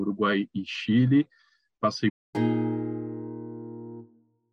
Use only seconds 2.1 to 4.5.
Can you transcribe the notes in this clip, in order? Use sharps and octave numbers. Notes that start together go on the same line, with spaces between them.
A#2 D#4 G#4